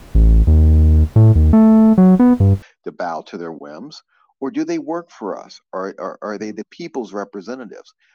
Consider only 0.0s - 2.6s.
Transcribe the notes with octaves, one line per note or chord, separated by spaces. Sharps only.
A1
D#2
A2
D#2
A3
F#3
B3
G2